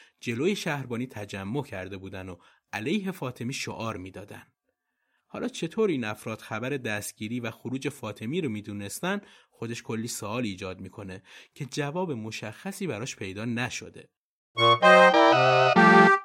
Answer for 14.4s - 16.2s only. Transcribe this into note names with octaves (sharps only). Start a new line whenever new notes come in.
A#2 C#6
F#3 C5 D#5 G5
E4 A#4 D5 G5
C3 D#5 E5 F#5
F3 G3 A3 G4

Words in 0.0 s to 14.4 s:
جلوی شهربانی تجمع کرده بودن و علیه فاطمی شعار می‌دادن. حالا چطور این افراد خبر دستگیری و خروج فاطمی رو می‌دونستن خودش کلی سوال ایجاد می‌کنه که جواب مشخصی براش پیدا نشده.